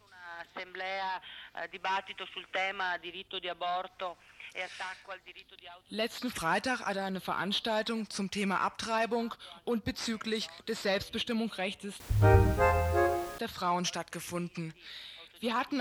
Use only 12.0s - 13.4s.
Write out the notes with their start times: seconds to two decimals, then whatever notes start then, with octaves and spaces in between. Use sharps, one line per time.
12.10 G#2
12.22 G2 D#4 G4 A#4 D#5
12.33 F#2
12.45 F2
12.57 E2 G#4 C5 F5 A5
12.93 F4 G#4 C#5